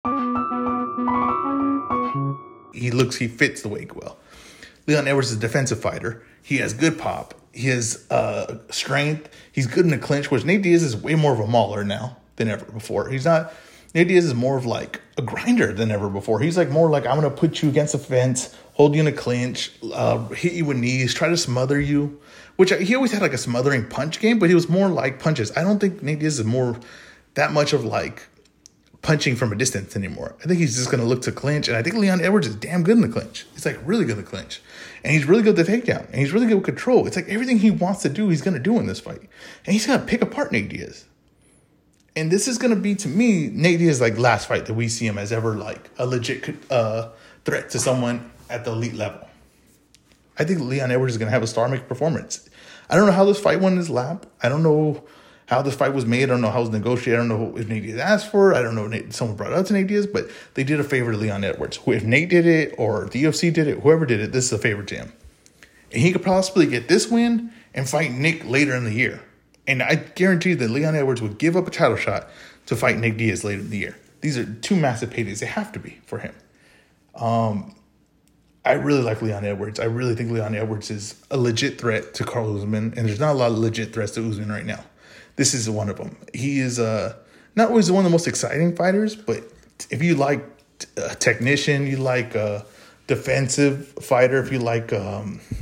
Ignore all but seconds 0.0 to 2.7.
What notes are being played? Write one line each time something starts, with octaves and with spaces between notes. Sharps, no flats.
B3 D6
C#4
B3
E6
B3
D6
B3
B5
C#6
D6
E6
C#4
D6
B3 C#6
C#3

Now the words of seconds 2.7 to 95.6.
He looks he fits the weight well. Leon Edwards is a defensive fighter. He has good pop. He has uh, strength. He's good in the clinch, which Nate Diaz is way more of a mauler now than ever before. He's not. Nate Diaz is more of like a grinder than ever before. He's like more like I'm gonna put you against the fence, hold you in a clinch, uh, hit you with knees, try to smother you. Which I, he always had like a smothering punch game, but he was more like punches. I don't think Nate Diaz is more that much of like punching from a distance anymore. I think he's just going to look to clinch, and I think Leon Edwards is damn good in the clinch. He's like really good in the clinch, and he's really good at the takedown, and he's really good with control. It's like everything he wants to do, he's going to do in this fight, and he's going to pick apart Nate Diaz. And this is going to be to me Nate Diaz like last fight that we see him as ever like a legit uh, threat to someone at the elite level. I think Leon Edwards is going to have a star make performance. I don't know how this fight went in his lap. I don't know how this fight was made. I don't know how it was negotiated. I don't know if Nate Diaz asked for it. I don't know if someone brought up to Nate Diaz, but they did a favor to Leon Edwards. If Nate did it or the UFC did it, whoever did it, this is a favor to him. And he could possibly get this win and fight Nick later in the year. And I guarantee that Leon Edwards would give up a title shot to fight Nick Diaz later in the year. These are two massive paydays. They have to be for him. Um, I really like Leon Edwards. I really think Leon Edwards is a legit threat to Carl Usman, and there's not a lot of legit threats to Usman right now. This is one of them. He is uh, not always one of the most exciting fighters, but if you like a technician, you like a defensive fighter, if you like um,